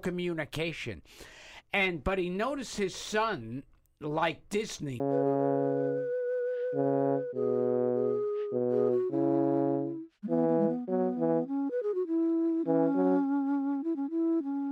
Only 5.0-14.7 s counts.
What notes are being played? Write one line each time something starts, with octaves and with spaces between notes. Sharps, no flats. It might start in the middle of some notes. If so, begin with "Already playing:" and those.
Already playing: C#3
B4
G#4
B4
C#3
B2 G#4
G#4
B2
G#4
F#4
C#3 E4
G#3
E3 B3
B3
G#3
B3
F#3 B3
E3
C#4
B4
G#4
F#4
E4
E3 C#4
F#3
E4
C#4
E4
C#4